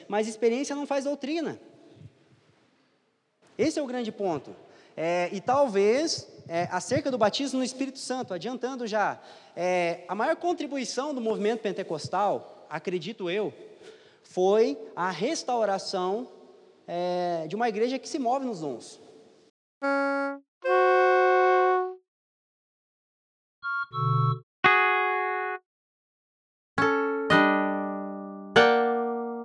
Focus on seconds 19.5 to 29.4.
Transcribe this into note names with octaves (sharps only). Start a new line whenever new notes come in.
C#4
F#4 C5
C#6 F6
B2 D3 C#6 E6
F#4 G#4
C#4 A4
G3 D4 D#5
A#3 D5 F#5 G5 A5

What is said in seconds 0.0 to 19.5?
mas experiência não faz doutrina. Esse é o grande ponto. É, e talvez, é, acerca do batismo no Espírito Santo, adiantando já, é, a maior contribuição do movimento pentecostal, acredito eu, foi a restauração é, de uma igreja que se move nos dons.